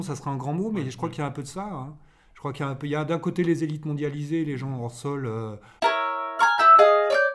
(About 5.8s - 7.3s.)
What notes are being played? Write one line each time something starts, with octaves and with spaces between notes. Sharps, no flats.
E4 A#4 C#5
G#5 A#5 C#6 F6
E4 E5 G6
G#4 D#5 F5
C#5 D5 G6